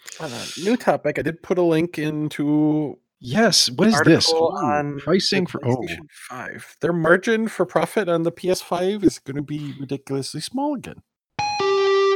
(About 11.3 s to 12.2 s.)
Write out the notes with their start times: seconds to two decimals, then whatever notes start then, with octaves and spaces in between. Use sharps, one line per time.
11.39 G#5
11.60 G4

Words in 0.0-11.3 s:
A new topic, I did put a link into Yes. What is this? Ooh, on pricing for oh. 5. Their margin for profit on the PS5 is going to be ridiculously small again.